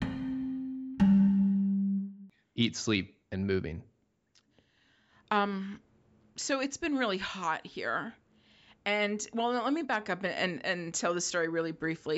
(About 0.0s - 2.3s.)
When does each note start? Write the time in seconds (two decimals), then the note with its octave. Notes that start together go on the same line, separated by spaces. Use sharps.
0.02 C4
1.00 G3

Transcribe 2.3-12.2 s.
eat, sleep and moving? Um so it's been really hot here. And well, let me back up and, and, and tell the story really briefly.